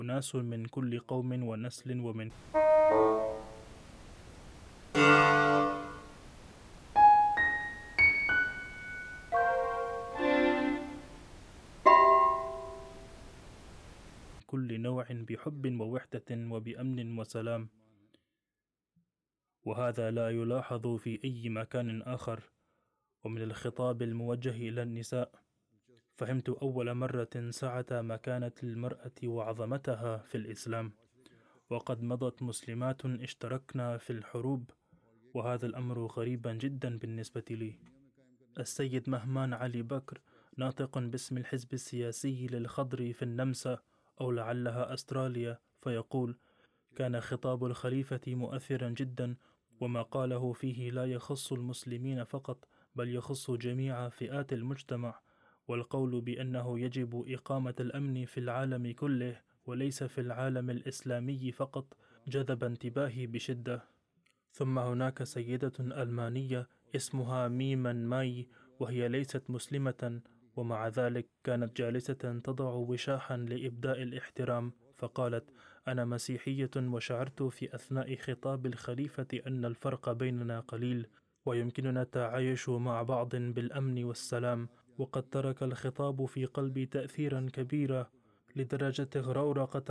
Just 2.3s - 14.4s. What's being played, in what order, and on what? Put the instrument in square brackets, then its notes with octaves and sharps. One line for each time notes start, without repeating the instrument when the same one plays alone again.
[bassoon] D#4
A2
[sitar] G2 D3
[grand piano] G#5
A#6
C#7
F#6
[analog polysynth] A#4 C5 G5 [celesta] F5 C#6 G6
[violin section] C4 D4 [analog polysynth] F4 A5
[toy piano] F#4 G4 E5 G5 B5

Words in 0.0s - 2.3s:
أناس من كل قوم ونسل ومن